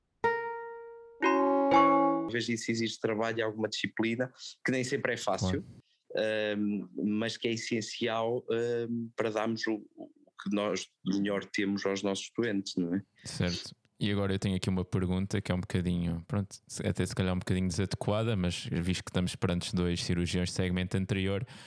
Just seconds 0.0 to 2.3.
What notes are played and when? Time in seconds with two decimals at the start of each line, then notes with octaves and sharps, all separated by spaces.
0.24 A#4
1.22 C#4 E4 F#4 C6
1.71 E3 C5 G#5 C#6